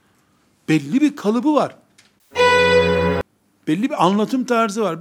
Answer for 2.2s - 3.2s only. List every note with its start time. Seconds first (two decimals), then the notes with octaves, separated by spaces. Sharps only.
2.36 F2 C#3 B4